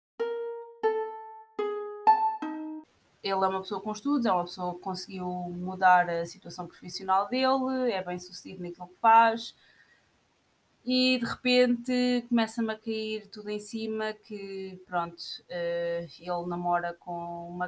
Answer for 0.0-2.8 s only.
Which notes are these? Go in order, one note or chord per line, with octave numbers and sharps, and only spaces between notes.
A#4
A4
G#4
A5
D#4